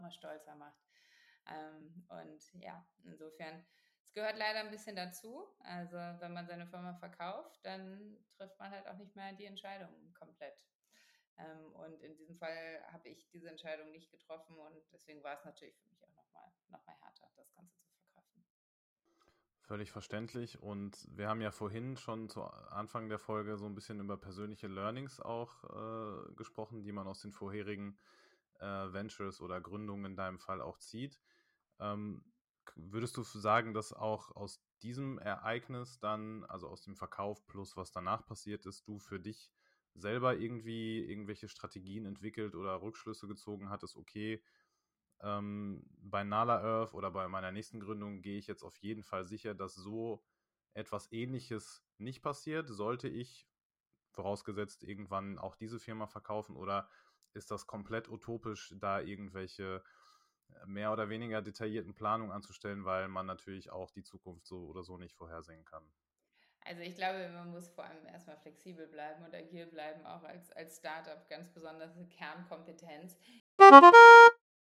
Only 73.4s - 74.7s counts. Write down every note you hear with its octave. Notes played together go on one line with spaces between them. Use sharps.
G4
C#4
F4
A#4